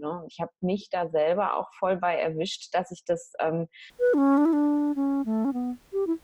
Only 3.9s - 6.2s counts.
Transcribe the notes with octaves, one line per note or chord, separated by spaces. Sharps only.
B4
D4
C#4
D4
E4
D4
C#4
A3
C#4
B3
G4
E4